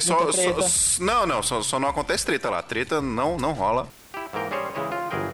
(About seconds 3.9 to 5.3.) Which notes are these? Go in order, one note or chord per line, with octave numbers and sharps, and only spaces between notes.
E4 G4
G#2 E3 A#3 A#4 G5
G3 C#4 G#4 C5 C#5
C#3 E3 G#3 E4 C#5 D#5
F4
G1 E3 F#3 G#4 A#4 G5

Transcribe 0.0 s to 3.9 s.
Só, só- não, não, só, só não acontece treta lá. Treta não, não rola.